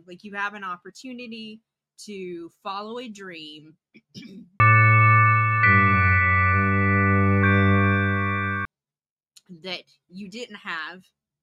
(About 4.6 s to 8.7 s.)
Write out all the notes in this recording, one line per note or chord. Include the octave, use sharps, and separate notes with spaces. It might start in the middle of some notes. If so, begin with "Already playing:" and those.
Already playing: A2 D6 F#6 A6 C#7 E7
G2 F#6 B6 D7
F#2
F#2
G2
C#6 G6 D7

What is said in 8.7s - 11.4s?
that you didn't have